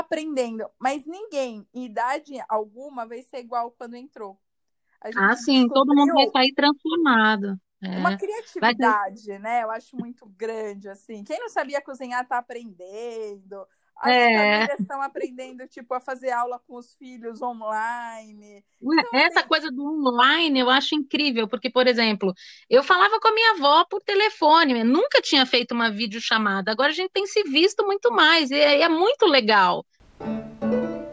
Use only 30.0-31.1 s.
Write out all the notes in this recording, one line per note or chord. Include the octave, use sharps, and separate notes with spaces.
E2 D3 A3 A4
E2 D3 A3 C#5
B4
E4
D4